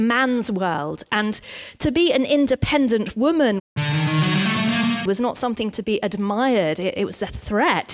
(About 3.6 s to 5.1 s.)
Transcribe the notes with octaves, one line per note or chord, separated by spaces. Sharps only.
D3
D#3
D#3
F#3
G3
A3
A3
A#3
A#3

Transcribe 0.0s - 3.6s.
man's world. And to be an independent woman